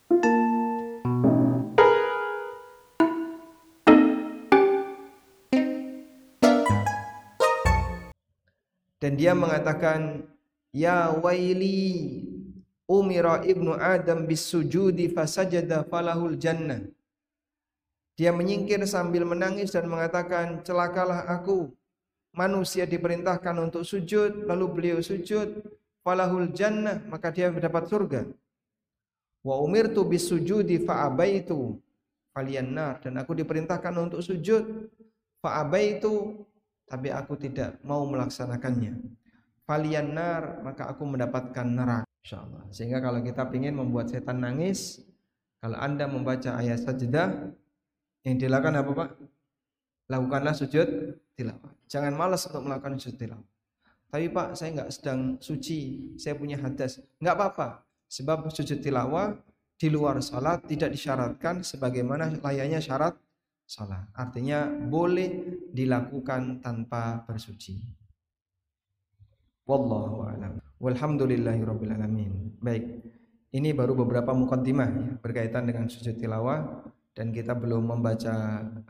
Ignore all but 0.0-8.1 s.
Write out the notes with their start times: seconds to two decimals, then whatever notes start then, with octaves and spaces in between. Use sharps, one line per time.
0.11 F4
0.23 A#3 A5
1.05 B2
1.24 A1 D#4
1.78 G#4 A#4 B4
3.00 E4
3.87 A#3 C4 D#4 A4 D#5
4.52 C#4 G4 G5
5.53 C4 D#4
6.42 B3 D4 A#4 D5 E5 F5
6.66 G#2 B5
6.86 G#5
7.40 A#4 C5 D#5 A#5 D#6
7.65 B1 F2 A5 C#6 C#7